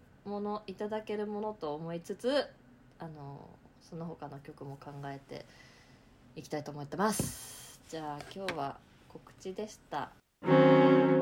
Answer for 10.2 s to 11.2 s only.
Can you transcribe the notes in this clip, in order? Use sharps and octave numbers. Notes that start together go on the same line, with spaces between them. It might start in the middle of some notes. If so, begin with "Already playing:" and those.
D#3 F#3 C4 C#4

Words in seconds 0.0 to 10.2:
ものいただけるものと思いつつあのその他の曲も考えていきたいと思ってます。じゃあ今日は告知でした。